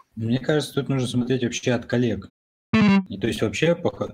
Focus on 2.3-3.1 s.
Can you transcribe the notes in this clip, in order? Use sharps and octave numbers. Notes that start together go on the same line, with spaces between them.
A3
G#3
G3